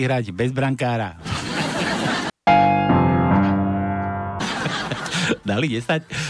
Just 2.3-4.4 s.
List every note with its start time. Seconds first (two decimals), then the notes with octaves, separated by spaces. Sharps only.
2.47 G1 F5 G#5
2.89 F2 C3
3.31 G2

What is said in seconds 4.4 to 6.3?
dali 10?